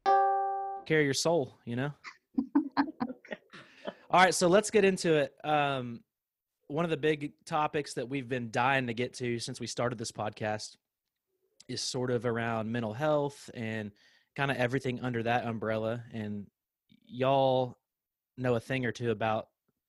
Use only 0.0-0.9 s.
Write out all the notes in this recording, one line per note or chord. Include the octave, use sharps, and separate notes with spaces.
G4 C#5 G5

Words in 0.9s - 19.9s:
care of your soul, you know? All right, so let's get into it. Um, one of the big topics that we've been dying to get to since we started this podcast is sort of around mental health and kind of everything under that umbrella. And y'all know a thing or two about